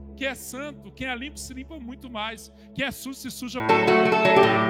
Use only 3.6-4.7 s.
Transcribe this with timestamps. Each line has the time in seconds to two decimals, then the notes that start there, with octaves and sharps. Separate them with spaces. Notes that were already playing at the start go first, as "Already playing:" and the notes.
Already playing: A2
3.69 F#3 A4
3.87 A3 F#4
4.05 A3
4.12 A4
4.25 F#3
4.36 G4
4.43 A2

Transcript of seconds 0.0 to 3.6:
que é santo, quem é limpo se limpa muito mais, quem é sujo se suja